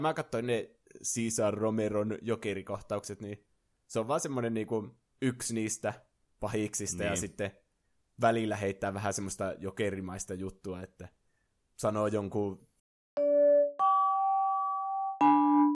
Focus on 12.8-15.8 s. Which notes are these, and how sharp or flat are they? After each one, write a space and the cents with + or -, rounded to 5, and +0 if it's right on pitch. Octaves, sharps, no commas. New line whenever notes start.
D4 -40 D5 -20
G5 -10 D6 -40
D4 +0 G#5 +0 B5 -15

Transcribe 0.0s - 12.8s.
mä katsoin ne Cesar Romeron Jokeri-kohtaukset, niin se on vaan semmoinen niinku yksi niistä pahiksista niin. ja sitten välillä heittää vähän semmoista jokerimaista juttua, että sanoo jonkun